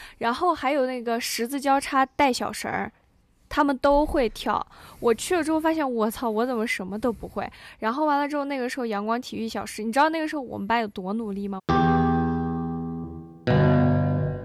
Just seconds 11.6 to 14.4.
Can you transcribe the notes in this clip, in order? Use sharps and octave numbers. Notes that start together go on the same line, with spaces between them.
E2 G4
G1 B2